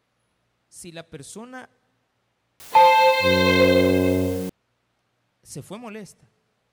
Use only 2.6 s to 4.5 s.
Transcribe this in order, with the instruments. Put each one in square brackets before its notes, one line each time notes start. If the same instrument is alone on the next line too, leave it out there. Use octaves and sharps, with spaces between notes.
[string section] C5 [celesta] A5
[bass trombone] F#2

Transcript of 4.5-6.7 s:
se fue molesta,